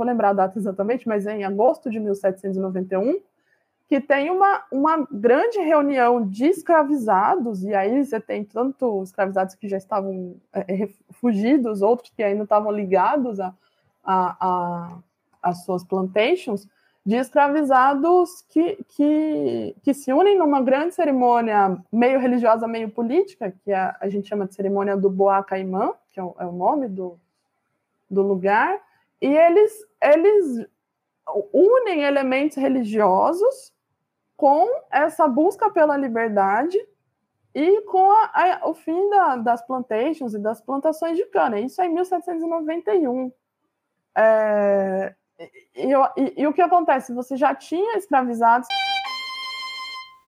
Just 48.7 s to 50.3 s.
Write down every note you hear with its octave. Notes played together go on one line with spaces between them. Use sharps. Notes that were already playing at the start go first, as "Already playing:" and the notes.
Already playing: G5
C6